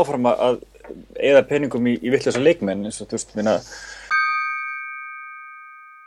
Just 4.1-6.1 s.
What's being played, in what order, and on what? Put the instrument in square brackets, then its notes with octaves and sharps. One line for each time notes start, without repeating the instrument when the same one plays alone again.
[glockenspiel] D#6 G6 C#7 D7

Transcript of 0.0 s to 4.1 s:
áfram að eða peningum í, í vittlösa leikmenn eins og þú veist, minna,